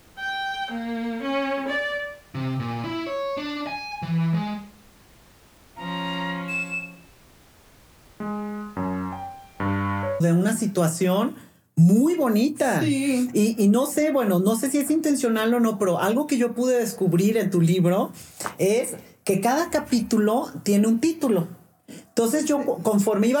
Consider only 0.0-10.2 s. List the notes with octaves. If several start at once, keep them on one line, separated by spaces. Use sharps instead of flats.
G5
A#3
C#4
D5
C3
A#2
E4
C#5
D4
G#5
E3
G#3
F3 C#4 A#5
E7
G#3
F#2
G5
G2
C#5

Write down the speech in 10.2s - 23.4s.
de una situación muy bonita. Y, y, no sé, bueno, no sé si es intencional o no, pero algo que yo pude descubrir en tu libro es que cada capítulo tiene un título. Entonces yo conforme iba